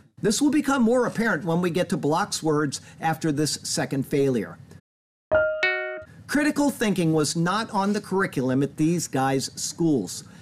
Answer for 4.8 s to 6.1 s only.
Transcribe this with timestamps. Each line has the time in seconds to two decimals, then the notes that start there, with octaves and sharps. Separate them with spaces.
5.32 D#5 F6
5.63 F#4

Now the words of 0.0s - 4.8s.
This will become more apparent when we get to Balak's words after this second failure.